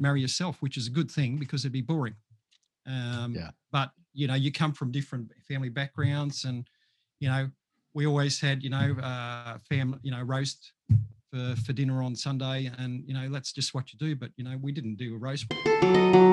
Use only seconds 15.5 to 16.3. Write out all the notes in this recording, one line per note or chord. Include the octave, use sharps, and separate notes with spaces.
C6
A4
F#3
D#5
F#3